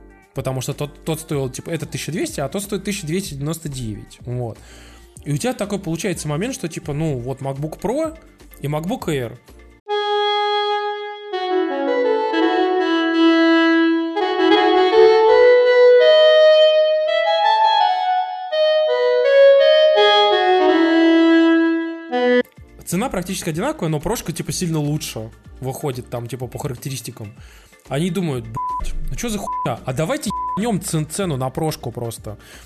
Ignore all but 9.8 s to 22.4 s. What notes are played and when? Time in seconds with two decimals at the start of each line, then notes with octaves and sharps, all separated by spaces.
9.89 G#4
11.33 F#4
11.50 E4
11.69 C#4
11.87 B4
12.04 A4
12.33 E4
12.41 F#4
12.77 E4
13.13 E4
14.16 G#4
14.20 F#4
14.38 E4
14.50 G#4
14.56 F#4
14.75 F#4
14.92 A4
15.28 B4
15.65 B4
16.00 D#5
17.08 E5
17.26 G#5
17.44 A5
17.63 G#5
17.80 F#5
18.52 D#5
18.88 B4
19.24 C#5
19.60 D#5
19.96 G#4
20.31 F#4
20.60 D#4
20.68 E4
22.12 B3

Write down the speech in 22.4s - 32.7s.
Цена практически одинаковая, но прошка типа сильно лучше выходит там типа по характеристикам. Они думают, ну что за хуйня? А давайте ебнем цену на прошку просто.